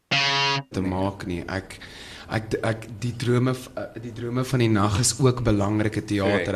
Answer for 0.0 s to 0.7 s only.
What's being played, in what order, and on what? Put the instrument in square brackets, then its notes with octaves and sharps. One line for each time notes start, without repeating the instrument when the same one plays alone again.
[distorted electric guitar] C#3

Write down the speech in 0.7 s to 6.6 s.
te maak nie. Ek ek ek die drome eh, die drome van die nag is ook belangrike teater.